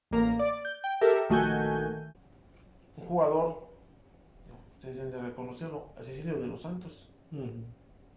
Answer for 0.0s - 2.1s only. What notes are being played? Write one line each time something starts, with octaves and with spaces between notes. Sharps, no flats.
A1 A#3 A#5
D5
G6
G5
G4 A4 A#4 E5
A#1 D#3 A3 F#4 G#5 G6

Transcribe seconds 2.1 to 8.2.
un jugador, ustedes deben de reconocerlo, Cecilio de los Santos,